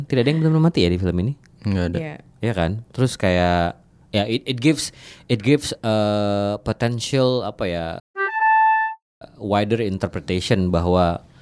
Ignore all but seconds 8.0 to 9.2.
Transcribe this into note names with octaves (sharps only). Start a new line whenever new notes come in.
G4
A5
A5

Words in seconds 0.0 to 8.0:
Tidak ada yang benar-benar mati ya di film ini. Enggak ada. Iya. ya kan terus kayak ya it, it gives it gives uh, potential apa ya